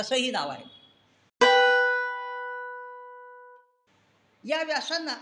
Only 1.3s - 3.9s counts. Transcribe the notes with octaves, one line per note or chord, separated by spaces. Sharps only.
B4 G5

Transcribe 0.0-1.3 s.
असंही नाव आहे.